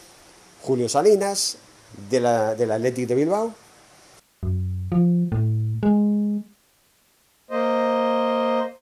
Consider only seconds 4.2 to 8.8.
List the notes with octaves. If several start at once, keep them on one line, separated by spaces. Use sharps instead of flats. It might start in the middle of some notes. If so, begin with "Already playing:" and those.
F#2
F3
A2
G#3
A#3 C5 D#5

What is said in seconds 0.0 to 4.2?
Julio Salinas, de la, del Athletic de Bilbao,